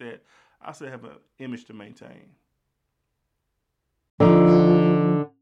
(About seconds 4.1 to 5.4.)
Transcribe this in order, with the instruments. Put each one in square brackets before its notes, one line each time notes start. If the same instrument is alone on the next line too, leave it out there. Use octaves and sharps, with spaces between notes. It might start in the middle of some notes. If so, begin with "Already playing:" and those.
[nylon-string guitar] D3 D#4 [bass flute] F3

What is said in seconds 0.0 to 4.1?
that, I still have an image to maintain.